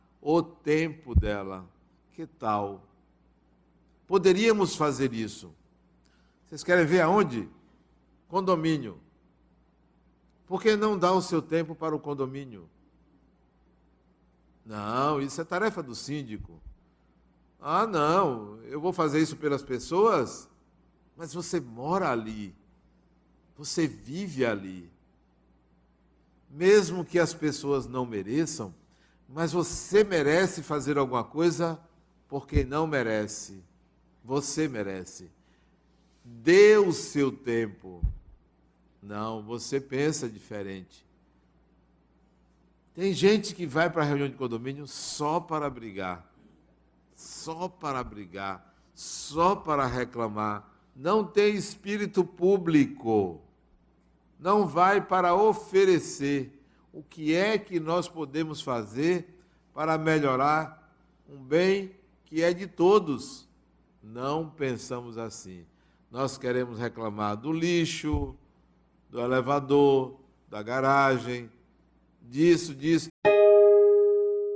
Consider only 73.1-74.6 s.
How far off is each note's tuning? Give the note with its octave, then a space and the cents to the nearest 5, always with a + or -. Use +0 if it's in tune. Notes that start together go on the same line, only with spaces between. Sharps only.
G#4 -20 D#5 +0 G#5 +0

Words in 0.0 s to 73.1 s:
o tempo dela. Que tal? Poderíamos fazer isso. Vocês querem ver aonde? Condomínio. Por que não dar o seu tempo para o condomínio? Não, isso é tarefa do síndico. Ah, não, eu vou fazer isso pelas pessoas, mas você mora ali, você vive ali. Mesmo que as pessoas não mereçam, mas você merece fazer alguma coisa porque não merece. Você merece. Dê o seu tempo. Não, você pensa diferente. Tem gente que vai para a reunião de condomínio só para brigar só para brigar, só para reclamar, não tem espírito público, não vai para oferecer o que é que nós podemos fazer para melhorar um bem que é de todos. Não pensamos assim. Nós queremos reclamar do lixo, do elevador, da garagem, disso, disso,